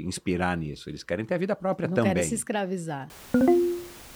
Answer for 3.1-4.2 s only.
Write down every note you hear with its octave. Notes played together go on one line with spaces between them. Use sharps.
B3
C4
F4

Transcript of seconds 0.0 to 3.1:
inspirar nisso, eles querem ter a vida própria não também. querem se escravizar.